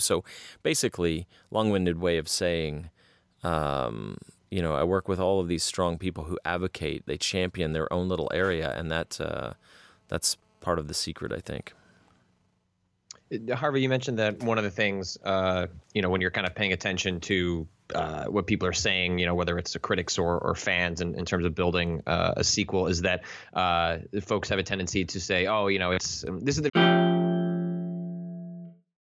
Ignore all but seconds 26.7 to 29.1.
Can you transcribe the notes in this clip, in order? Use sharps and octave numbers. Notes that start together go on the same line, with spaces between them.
F3 A3 C#4 G4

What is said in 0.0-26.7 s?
So basically, long-winded way of saying. Um, you know, I work with all of these strong people who advocate, they champion their own little area, and that uh, that's part of the secret, I think. Harvey, you mentioned that one of the things, uh, you know, when you're kind of paying attention to uh, what people are saying, you know, whether it's the critics or, or fans, in, in terms of building uh, a sequel, is that uh, folks have a tendency to say, "Oh, you know, it's um, this is the